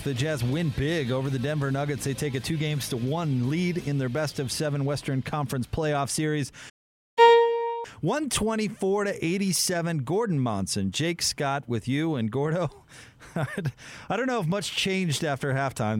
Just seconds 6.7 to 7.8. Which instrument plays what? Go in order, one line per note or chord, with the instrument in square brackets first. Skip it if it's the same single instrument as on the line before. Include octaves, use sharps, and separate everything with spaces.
[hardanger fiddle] A#4